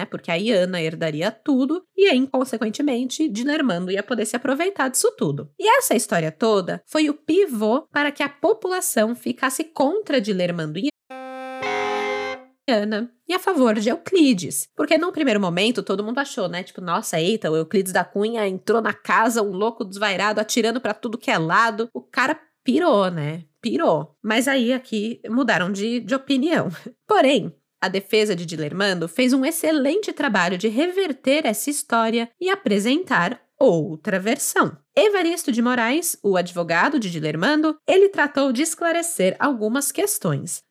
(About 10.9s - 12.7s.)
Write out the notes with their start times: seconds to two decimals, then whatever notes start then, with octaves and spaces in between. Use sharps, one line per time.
11.11 C4
11.63 G#4 C5 F#5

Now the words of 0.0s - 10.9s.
Porque aí Ana herdaria tudo e aí, consequentemente, Dilermando ia poder se aproveitar disso tudo. E essa história toda foi o pivô para que a população ficasse contra Dilermando e